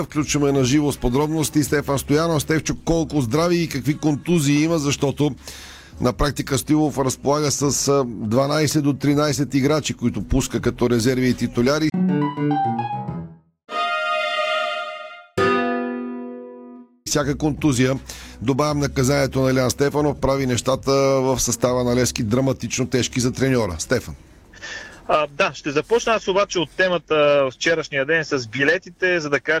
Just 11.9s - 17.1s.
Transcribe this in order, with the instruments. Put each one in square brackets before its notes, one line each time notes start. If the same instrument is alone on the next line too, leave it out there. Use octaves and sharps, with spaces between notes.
[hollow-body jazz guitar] F#3
D3
B5
D3
G5
A#2
G#5
C2
E2
[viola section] D#5 F5
[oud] B3 F4 G4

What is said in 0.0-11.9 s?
Включваме на живо с подробности Стефан Стоянов. Стевчо, колко здрави и какви контузии има, защото на практика Стилов разполага с 12 до 13 играчи, които пуска като резерви и титуляри